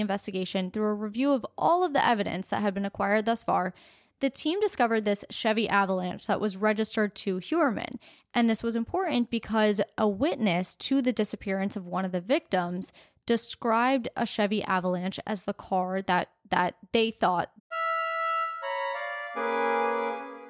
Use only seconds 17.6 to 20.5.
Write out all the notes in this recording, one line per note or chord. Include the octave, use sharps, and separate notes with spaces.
E5 F6
C#5 A#5 B5
D5 F5
A#3 C#4 G#4 B4 G#5 D6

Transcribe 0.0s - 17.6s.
investigation, through a review of all of the evidence that had been acquired thus far, the team discovered this Chevy Avalanche that was registered to Heuermann. And this was important because a witness to the disappearance of one of the victims described a Chevy Avalanche as the car that, that they thought